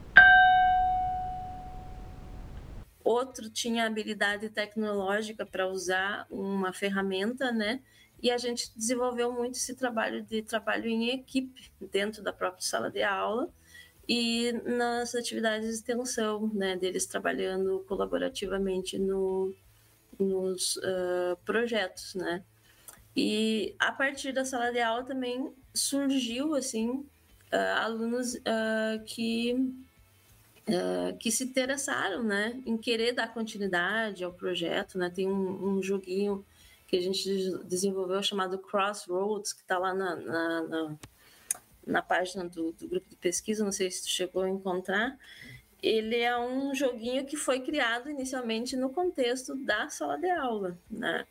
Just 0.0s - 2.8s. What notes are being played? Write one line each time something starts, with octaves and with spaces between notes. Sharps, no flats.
F#5 G6